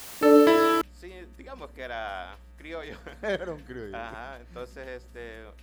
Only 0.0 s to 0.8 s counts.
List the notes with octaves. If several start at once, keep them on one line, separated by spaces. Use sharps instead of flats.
D4 A4
E4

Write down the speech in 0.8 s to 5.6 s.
Sí, digamos que era criollo. Era un criollo. Ajá, entonces este,